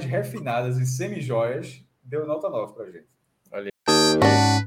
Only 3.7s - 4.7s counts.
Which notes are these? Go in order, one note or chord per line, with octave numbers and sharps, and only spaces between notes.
D#2 G5 A5 D#6 G#6
G#2 C#4 D4 F#4 B4 A5